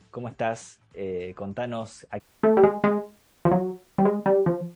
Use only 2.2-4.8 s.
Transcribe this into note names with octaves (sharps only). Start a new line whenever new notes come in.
A3
G3
G#3
G#3
F3
F#3
G3
G#3
G3
F3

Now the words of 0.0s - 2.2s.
¿Cómo estás? Eh, contanos a